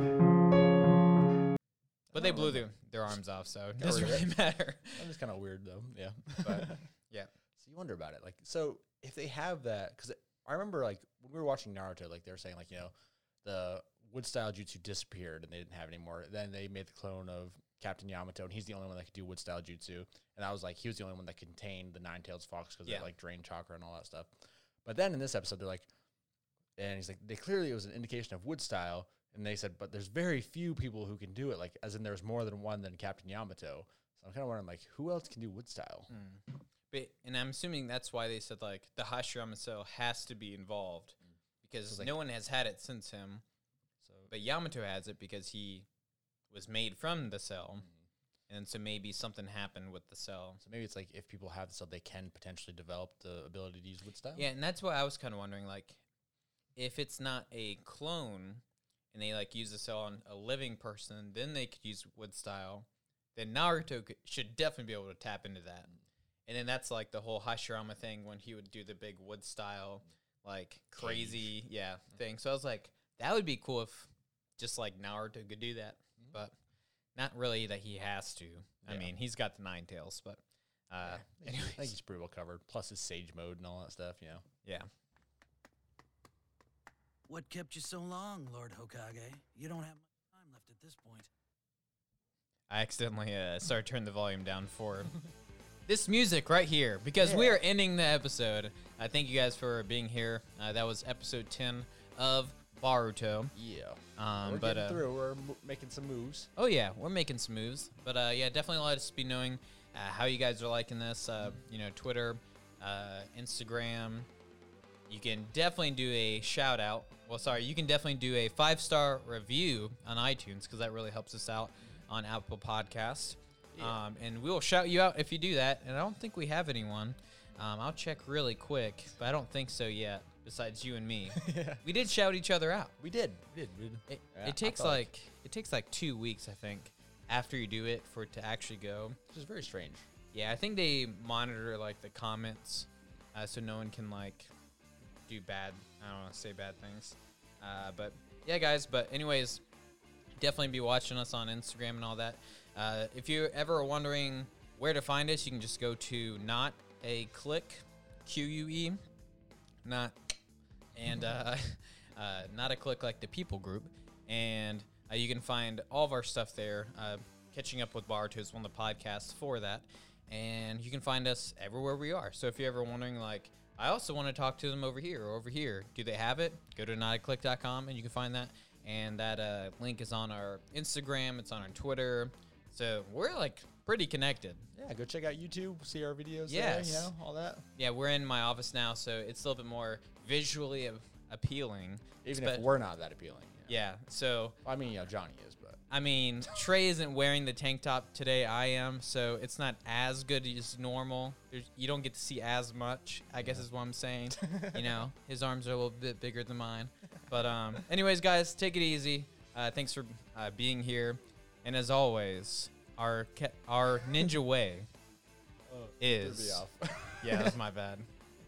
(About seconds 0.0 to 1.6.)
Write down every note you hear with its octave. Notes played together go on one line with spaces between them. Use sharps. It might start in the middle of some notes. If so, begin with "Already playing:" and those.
Already playing: C#3
F3
C#3 C#5
F3
C#3